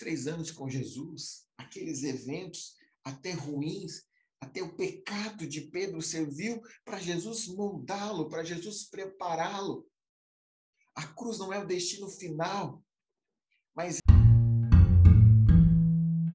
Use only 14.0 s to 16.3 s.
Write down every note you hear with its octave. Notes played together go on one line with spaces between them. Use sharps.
A#2
F2
A2
E3